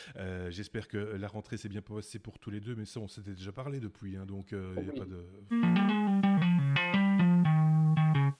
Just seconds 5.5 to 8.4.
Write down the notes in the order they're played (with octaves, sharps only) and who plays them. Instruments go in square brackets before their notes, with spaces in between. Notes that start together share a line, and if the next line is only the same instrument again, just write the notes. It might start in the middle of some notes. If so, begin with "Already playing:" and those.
Already playing: [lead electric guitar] A#3
F3
G3
G#3
G3
G3
D#3
F3
C#3
F3
G3
F3
D#3
D#3
C#3